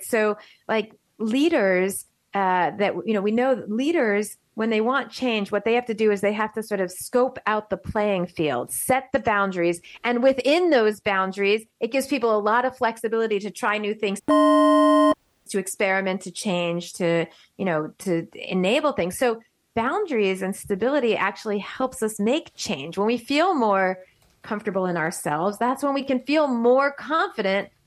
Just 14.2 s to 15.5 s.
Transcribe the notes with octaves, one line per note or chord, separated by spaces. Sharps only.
D4 D#5 C6